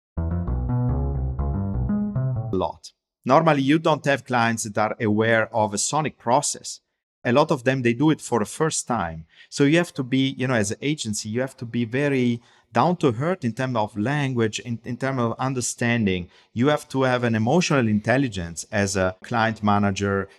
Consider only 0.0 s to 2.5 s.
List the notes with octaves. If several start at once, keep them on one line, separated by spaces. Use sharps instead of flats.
E2
F2
B1
B2
C#2
C2
C#2
G2
B1
G#3
C3
A2